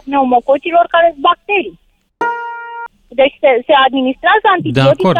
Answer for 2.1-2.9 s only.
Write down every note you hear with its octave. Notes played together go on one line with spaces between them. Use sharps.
A#4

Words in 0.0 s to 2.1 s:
pneumococilor care sunt bacterii.